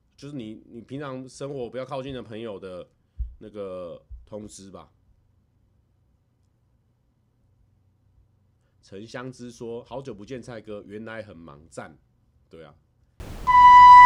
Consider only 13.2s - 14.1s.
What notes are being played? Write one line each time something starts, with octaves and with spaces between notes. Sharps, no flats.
B5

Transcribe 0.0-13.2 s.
就是你你平常生活比较靠近的朋友的。那个通知吧。陈香芝说：“好久不见，蔡哥，原来很忙，赞。”对啊，